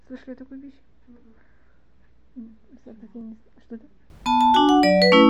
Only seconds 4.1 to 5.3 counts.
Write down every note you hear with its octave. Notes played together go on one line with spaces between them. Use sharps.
B3 A5
A5
D4 F#4 G#5
F#5
F#3 D5
B4
A3 C#4 E4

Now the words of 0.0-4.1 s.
Слышали такую вещь? Что-то?